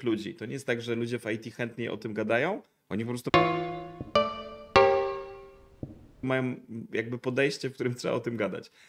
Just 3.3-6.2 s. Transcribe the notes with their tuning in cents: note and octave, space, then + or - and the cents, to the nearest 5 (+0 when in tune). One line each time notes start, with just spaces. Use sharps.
E3 -20 F4 +10 C#5 +0
A3 +0 D5 +0
G4 +0 A#4 -10 C#5 -40